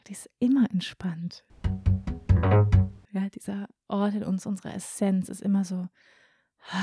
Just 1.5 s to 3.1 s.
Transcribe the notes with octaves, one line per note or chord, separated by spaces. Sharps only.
F#2
F#2
E2
F#2
E2
F#2
G#2
F#2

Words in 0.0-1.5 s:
Die ist immer entspannt.